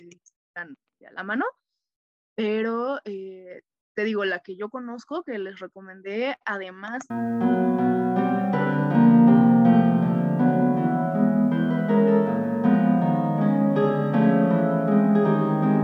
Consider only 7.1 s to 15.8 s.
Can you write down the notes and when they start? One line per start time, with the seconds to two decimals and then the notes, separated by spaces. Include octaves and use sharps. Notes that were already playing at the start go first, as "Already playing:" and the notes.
Already playing: A#2
7.41 F#3 B3
7.78 B2
8.16 G3 C4
8.53 D3 B4
8.90 F3 A#3
9.27 C3
9.65 F3 A3
10.02 D3
10.39 F#3 B3
10.77 E3
11.14 G#3 B3
11.51 E3 C5
11.70 B4
11.88 G#3 C#4 A#4
12.07 A4
12.26 A#2
12.64 F3 G#3 B3
13.01 D#3
13.38 G#3 C#4
13.75 D3 G#4
14.13 F3 A3 C#4
14.50 E3
14.87 G#3 C4
15.15 G#4
15.25 D#3 G4
15.62 G#3 C4